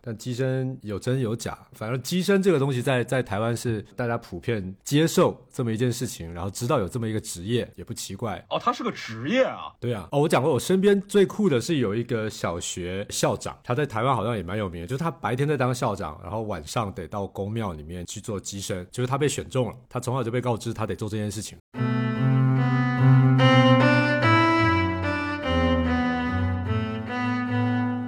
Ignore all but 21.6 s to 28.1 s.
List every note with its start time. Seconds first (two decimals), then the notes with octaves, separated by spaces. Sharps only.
21.75 B2 A3
22.16 C3
22.57 B3
22.98 C3
23.39 B2 C4
23.80 D4
24.21 A2 E4
24.62 F#2
25.03 D4
25.43 E2 C4
25.85 B3
26.26 F#2
26.66 A2 A3
27.07 B3
27.48 A2 B3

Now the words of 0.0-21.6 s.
但鸡身有真有假，反正鸡身这个东西在在台湾是大家普遍接受这么一件事情，然后知道有这么一个职业，也不奇怪。哦，他是个职业啊。对啊，哦，我讲过，我身边最酷的是有一个小学校长，他在台湾好像也蛮有名的，就是他白天在当校长，然后晚上得到公庙里面去做鸡身，就是他被选中了，他从小就被告知他得做这件事情。